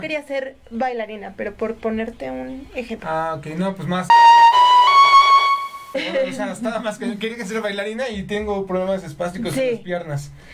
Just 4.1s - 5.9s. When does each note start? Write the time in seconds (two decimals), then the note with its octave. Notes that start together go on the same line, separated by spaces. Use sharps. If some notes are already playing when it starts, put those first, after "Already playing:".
Already playing: A#5
4.55 B5
4.87 C#6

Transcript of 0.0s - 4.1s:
quería ser bailarina, pero por ponerte un ejemplo. Ah, ok, no, pues más.